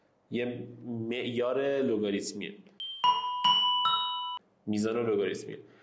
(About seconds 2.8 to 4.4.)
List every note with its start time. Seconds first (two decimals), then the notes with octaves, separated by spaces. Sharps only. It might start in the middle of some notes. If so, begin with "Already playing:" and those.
Already playing: G7
3.04 B5
3.44 B5 F#7
3.85 E6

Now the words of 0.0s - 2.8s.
یه معیار لوگاریتمیه